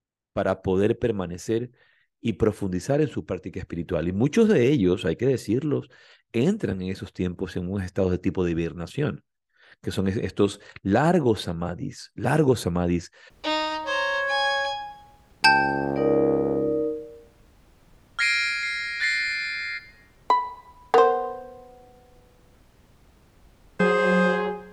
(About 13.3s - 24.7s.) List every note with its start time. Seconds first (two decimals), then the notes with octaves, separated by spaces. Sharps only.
13.44 D#4
13.86 C5 C#5 A#5
14.27 G#5
15.44 C#2 G5 A5 G6
15.96 D#4 A#4 D5
18.19 F6 G#6 A#6 C7 D7 D#7
18.63 C7
19.00 F#6 A6 A#6 C7
20.30 B5
20.94 B3 A#4 C5
23.80 F#3 G#4 C5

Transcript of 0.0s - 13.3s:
para poder permanecer y profundizar en su práctica espiritual. Y muchos de ellos, hay que decirlos, entran en esos tiempos en un estado de tipo de hibernación, que son estos largos samadhis, largos samadhis